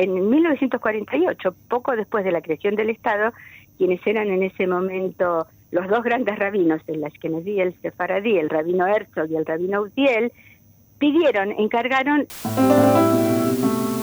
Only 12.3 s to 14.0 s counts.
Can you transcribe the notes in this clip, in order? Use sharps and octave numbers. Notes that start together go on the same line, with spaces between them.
A2
C4
G3
D4
A2
C4
G3 E4
B2
B2
C3
A3
C3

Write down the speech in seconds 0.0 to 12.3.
en 1948, poco después de la creación del Estado, quienes eran en ese momento los dos grandes rabinos, el Ashkenazí y el Sefaradí, el rabino Herzog y el rabino Uziel, pidieron, encargaron